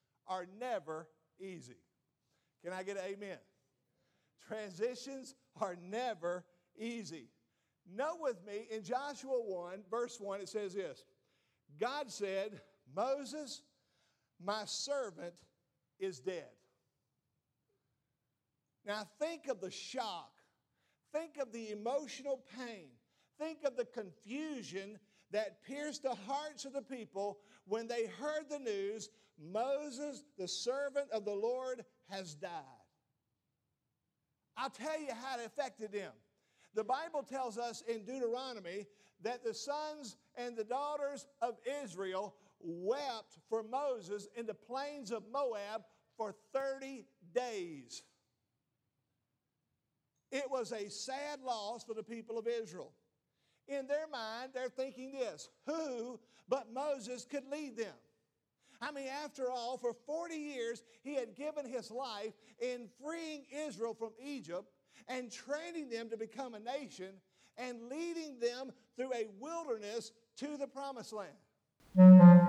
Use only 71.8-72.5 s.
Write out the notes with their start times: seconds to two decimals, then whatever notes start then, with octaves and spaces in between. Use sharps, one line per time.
71.97 F#3
72.18 F3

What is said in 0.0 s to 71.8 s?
are never easy. Can I get an amen? Transitions are never easy. Note with me in Joshua 1, verse 1, it says this God said, Moses, my servant, is dead. Now think of the shock, think of the emotional pain, think of the confusion that pierced the hearts of the people when they heard the news Moses, the servant of the Lord, has died. I'll tell you how it affected them. The Bible tells us in Deuteronomy that the sons and the daughters of Israel wept for Moses in the plains of Moab for 30 days. It was a sad loss for the people of Israel. In their mind, they're thinking this who but Moses could lead them? I mean, after all, for 40 years, he had given his life in freeing Israel from Egypt and training them to become a nation and leading them through a wilderness to the promised land.